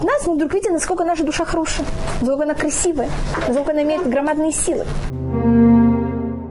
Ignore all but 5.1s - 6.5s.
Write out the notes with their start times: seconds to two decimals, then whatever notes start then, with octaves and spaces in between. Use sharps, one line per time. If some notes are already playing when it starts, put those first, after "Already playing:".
Already playing: E2 C3
5.29 A#3